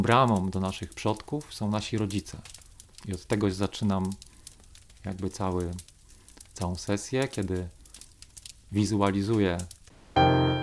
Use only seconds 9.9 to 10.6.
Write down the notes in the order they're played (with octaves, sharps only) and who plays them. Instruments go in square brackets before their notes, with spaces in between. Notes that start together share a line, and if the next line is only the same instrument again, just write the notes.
[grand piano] F2 C3 D#3 G5